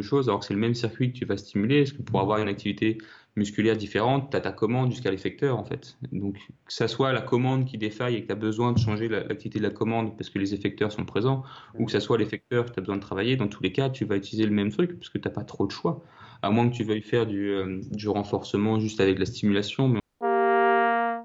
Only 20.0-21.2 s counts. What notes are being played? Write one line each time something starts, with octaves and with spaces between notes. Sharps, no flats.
A#3 G4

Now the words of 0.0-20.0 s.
choses alors que c'est le même circuit que tu vas stimuler? Est-ce que pour avoir une activité musculaire différente, tu as ta commande jusqu'à l'effecteur en fait? Donc que ça soit la commande qui défaille et que tu as besoin de changer l'activité de la commande parce que les effecteurs sont présents, ou que ça soit l'effecteur que tu as besoin de travailler, dans tous les cas tu vas utiliser le même truc parce que tu pas trop de choix. À moins que tu veuilles faire du, euh, du renforcement juste avec la stimulation, mais